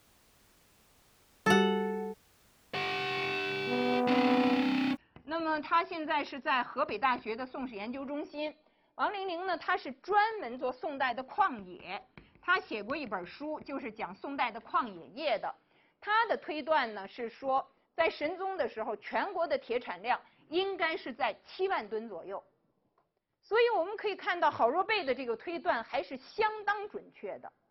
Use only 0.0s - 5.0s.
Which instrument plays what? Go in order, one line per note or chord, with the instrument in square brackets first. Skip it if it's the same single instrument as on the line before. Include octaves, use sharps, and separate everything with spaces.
[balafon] G3 F#4 G4 [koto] A4 F#5
[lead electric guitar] G4 F#5
[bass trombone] B3
[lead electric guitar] C4 D4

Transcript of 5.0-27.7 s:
那么他现在是在河北大学的宋史研究中心。王玲玲呢，他是专门做宋代的矿冶。他写过一本书，就是讲宋代的矿冶业的。他的推断呢是说，在神宗的时候，全国的铁产量应该是在七万吨左右。所以我们可以看到，郝若贝的这个推断还是相当准确的，